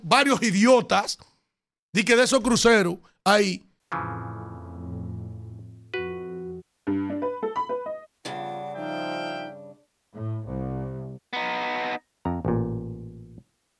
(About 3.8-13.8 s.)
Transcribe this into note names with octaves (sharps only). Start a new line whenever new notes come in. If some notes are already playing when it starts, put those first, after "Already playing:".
F2 A2 C#3 E3 F3
F2 F#4 B4
G2
D4
B4
A4
B5
B4
D#5
G2 C#3 F3 B3 D4 F4 F#5
F3 D#4 E5 F5 G5
A2
C2
B3 D#4
F2 A#5
A1 A#2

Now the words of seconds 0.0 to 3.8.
varios idiotas, di que de esos cruceros, ahí,